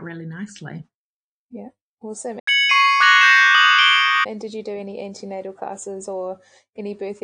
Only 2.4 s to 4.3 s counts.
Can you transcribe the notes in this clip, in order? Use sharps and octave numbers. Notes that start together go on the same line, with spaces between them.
G#6 C#7 F#7
C#6 C7 D#7
D6 F#6 G#6 A#6 F7 F#7
G6 A#6 C#7 E7
D#6 F#7
D7 G7